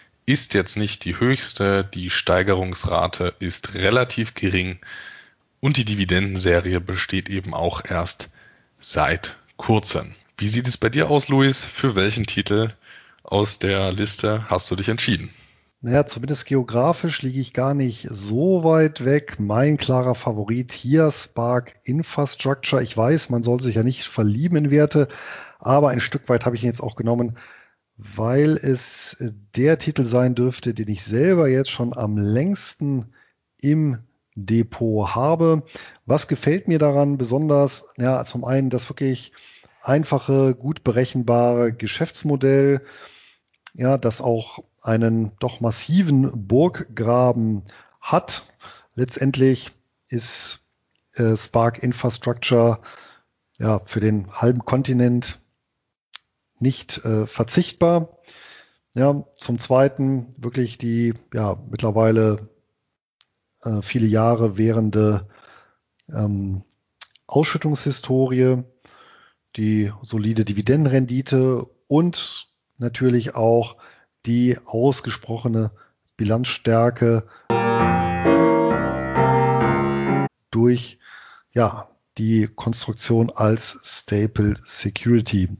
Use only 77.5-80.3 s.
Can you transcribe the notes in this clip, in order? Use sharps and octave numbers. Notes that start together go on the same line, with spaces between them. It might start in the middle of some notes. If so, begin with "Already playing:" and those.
Already playing: A#2 G3 A#3
F2
E3 A#3 C#4
C2
C3 G3 A#3
C#2
C#3 G3